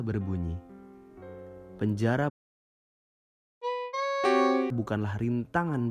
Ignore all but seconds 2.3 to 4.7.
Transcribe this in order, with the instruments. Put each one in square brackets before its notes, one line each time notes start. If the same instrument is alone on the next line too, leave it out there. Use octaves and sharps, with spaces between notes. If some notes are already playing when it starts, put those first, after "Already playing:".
[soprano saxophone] B4
C#5
[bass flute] C4 [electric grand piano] F#4 G4